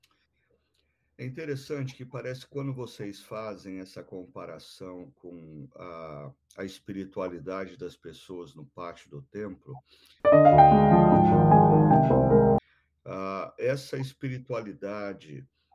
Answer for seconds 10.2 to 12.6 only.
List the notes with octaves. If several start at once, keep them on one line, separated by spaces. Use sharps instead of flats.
D5
D3 D#5
F5
D2
G5
G#3
F3
G#2
G#1
G#3 G#5
D#3
C3 G5
C2 C5
G#3 A#4